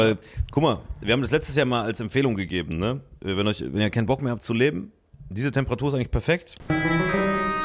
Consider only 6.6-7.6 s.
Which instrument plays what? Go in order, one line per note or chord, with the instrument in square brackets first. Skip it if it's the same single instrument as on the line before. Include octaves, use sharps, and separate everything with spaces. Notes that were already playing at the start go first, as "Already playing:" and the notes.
[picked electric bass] D#3 [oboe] E4
[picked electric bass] E3 [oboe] E4
[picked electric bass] F#3
[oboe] D#4
[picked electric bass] G3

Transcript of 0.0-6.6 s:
Weil, guck mal, wir haben das letztes Jahr mal als Empfehlung gegeben, ne? Wenn, euch, wenn ihr keinen Bock mehr habt zu leben, diese Temperatur ist eigentlich perfekt.